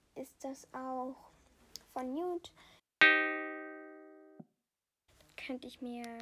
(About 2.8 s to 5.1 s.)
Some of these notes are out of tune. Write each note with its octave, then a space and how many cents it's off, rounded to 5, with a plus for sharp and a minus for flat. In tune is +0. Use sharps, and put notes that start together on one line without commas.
D#4 +0 G4 -10 C5 -20